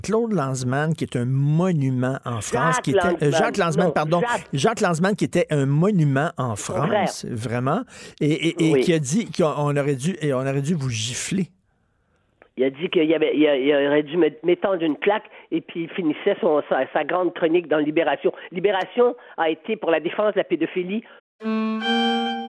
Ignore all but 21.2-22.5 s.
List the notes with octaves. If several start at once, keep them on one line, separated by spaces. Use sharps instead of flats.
A3
A#3 G5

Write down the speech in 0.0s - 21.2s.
Claude Lanzmann, qui est un monument en France. Qui était, euh, Lanzmann. Jacques Lanzmann, Non, pardon. Jacques. Jacques Lanzmann, qui était un monument en frère. France, vraiment. Et, et- et Oui. qui a dit qu'on aurait dû, et on aurait dû vous gifler. Il a dit qu'il avait, aurait dû m'étendre une claque et puis il finissait sa, grande chronique dans Libération. Libération a été pour la défense de la pédophilie